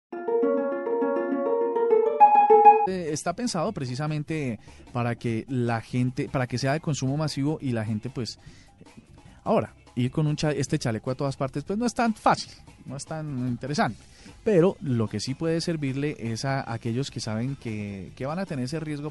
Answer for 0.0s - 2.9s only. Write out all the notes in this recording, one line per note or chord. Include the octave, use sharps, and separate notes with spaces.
F4
A#4
C#4
C#4
F4
A#4
C#4
F4
C#4
A#4
F4
A#4
A4
D5
G#5
G#5
A4
G#5